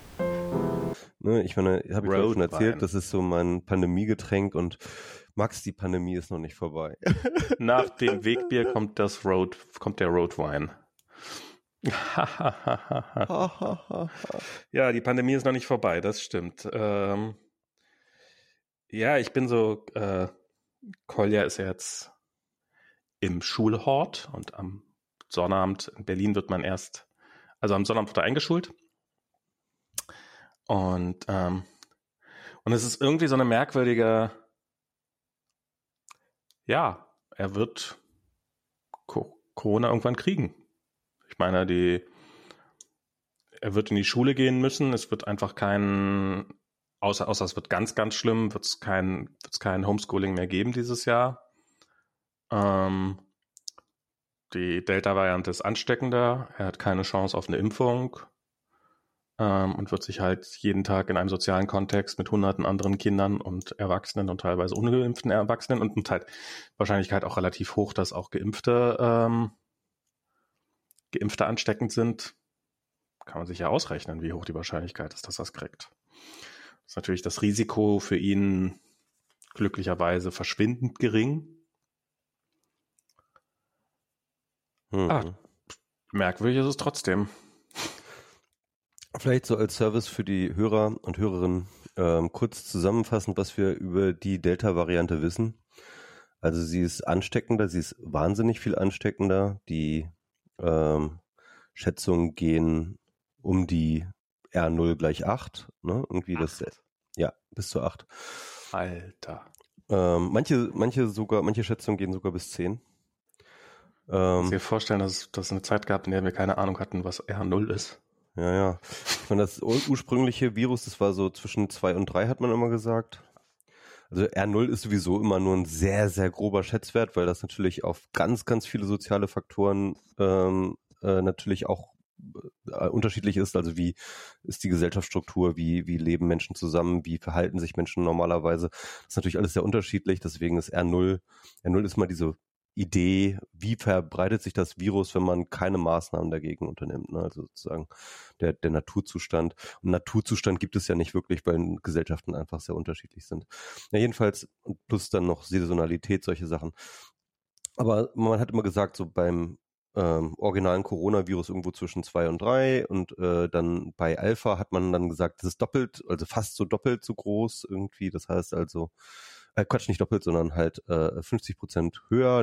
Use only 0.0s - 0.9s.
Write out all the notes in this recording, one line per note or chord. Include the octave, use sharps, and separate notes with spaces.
F2 C5
C3 E3 G#3 B3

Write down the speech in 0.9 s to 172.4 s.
Ne, ich meine, habe ich schon erzählt, das ist so mein Pandemiegetränk und Max, die Pandemie ist noch nicht vorbei. Nach dem Wegbier kommt das Road, kommt der Rotwein. ja, die Pandemie ist noch nicht vorbei, das stimmt. Ähm, ja, ich bin so, äh, Kolja ist ja jetzt im Schulhort und am Sonnabend in Berlin wird man erst, also am Sonnabend wird er eingeschult. Und, ähm, und es ist irgendwie so eine merkwürdige, ja, er wird Corona irgendwann kriegen. Ich meine, die, er wird in die Schule gehen müssen. Es wird einfach kein, außer, außer es wird ganz, ganz schlimm, wird es kein, wird es kein Homeschooling mehr geben dieses Jahr. Ähm, die Delta-Variante ist ansteckender. Er hat keine Chance auf eine Impfung ähm, und wird sich halt jeden Tag in einem sozialen Kontext mit hunderten anderen Kindern und Erwachsenen und teilweise ungeimpften Erwachsenen und halt Wahrscheinlichkeit auch relativ hoch, dass auch Geimpfte ähm, Geimpfte ansteckend sind. Kann man sich ja ausrechnen, wie hoch die Wahrscheinlichkeit ist, dass das kriegt. Das ist natürlich das Risiko für ihn glücklicherweise verschwindend gering. Hm. Ah, merkwürdig ist es trotzdem. Vielleicht so als Service für die Hörer und Hörerinnen ähm, kurz zusammenfassend, was wir über die Delta-Variante wissen. Also sie ist ansteckender, sie ist wahnsinnig viel ansteckender. Die ähm, Schätzungen gehen um die R0 gleich 8, ne? Irgendwie acht. das, ja, bis zu 8. Alter. Ähm, manche, manche sogar, manche Schätzungen gehen sogar bis 10. Ähm, mir vorstellen, dass es eine Zeit gab, in der wir keine Ahnung hatten, was R0 ist. Ja, ja. Ich meine, das ursprüngliche Virus, das war so zwischen zwei und drei, hat man immer gesagt. Also R0 ist sowieso immer nur ein sehr, sehr grober Schätzwert, weil das natürlich auf ganz, ganz viele soziale Faktoren ähm, äh, natürlich auch äh, unterschiedlich ist. Also wie ist die Gesellschaftsstruktur, wie, wie leben Menschen zusammen, wie verhalten sich Menschen normalerweise. Das ist natürlich alles sehr unterschiedlich, deswegen ist R0, R0 ist mal diese Idee, wie verbreitet sich das Virus, wenn man keine Maßnahmen dagegen unternimmt. Ne? Also sozusagen der, der Naturzustand. Und Naturzustand gibt es ja nicht wirklich, weil Gesellschaften einfach sehr unterschiedlich sind. Ja, jedenfalls, plus dann noch Saisonalität, solche Sachen. Aber man hat immer gesagt, so beim ähm, originalen Coronavirus irgendwo zwischen zwei und drei und äh, dann bei Alpha hat man dann gesagt, das ist doppelt, also fast so doppelt so groß irgendwie. Das heißt also, äh, Quatsch, nicht doppelt, sondern halt äh, 50 Prozent höher.